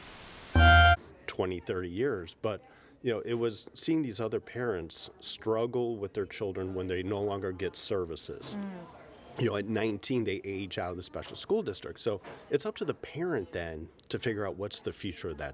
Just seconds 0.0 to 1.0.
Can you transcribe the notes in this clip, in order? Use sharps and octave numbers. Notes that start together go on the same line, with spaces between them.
E2 F5 G5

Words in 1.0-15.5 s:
20, 30 years, but you know, it was seeing these other parents struggle with their children when they no longer get services. You know, at 19, they age out of the special school district. So it's up to the parent then to figure out what's the future of that